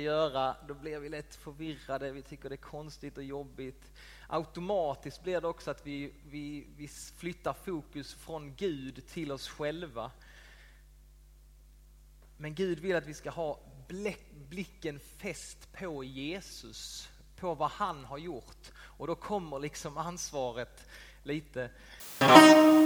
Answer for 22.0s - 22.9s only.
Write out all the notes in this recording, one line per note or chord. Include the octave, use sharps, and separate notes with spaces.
C3
B2
D#4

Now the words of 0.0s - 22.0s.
göra, då blir vi lätt förvirrade, vi tycker det är konstigt och jobbigt. Automatiskt blir det också att vi, vi, vi flyttar fokus från Gud till oss själva. Men Gud vill att vi ska ha blicken fäst på Jesus, på vad han har gjort. Och då kommer liksom ansvaret lite